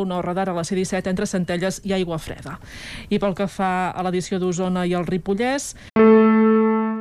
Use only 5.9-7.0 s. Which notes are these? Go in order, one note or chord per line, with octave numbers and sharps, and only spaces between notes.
A3 A4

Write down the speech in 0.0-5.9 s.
un nou radar a la C-17 entre Centelles i Aigua Freda. I pel que fa a l'edició d'Osona i el Ripollès,